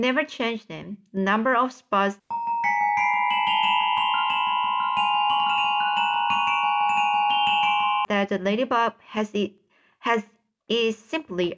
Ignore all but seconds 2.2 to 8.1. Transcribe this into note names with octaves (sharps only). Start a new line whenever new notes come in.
A#5
A#5
G#5 B6 C#7
G#5
B5 C7 D7
B5
A5 E7 F#7
A5 F7 G7
B5 E7 F#7
B5
C6 F7 G7
F6
B5 E7 F#7
B5
C6
F6
G#5 D#7 F7
G#5
C#6 F#7
F7
F6 E7
D#7 F7
G#5
F#6
A#5 E7 F#7
A#5
C#6 D#7 F7
C#6 D7 E7
G#5
G#5
E7
G#5 D#7 F7
G#5
G#5 F7 G7
G#5 E7 F#7
C6 D7 E7
C6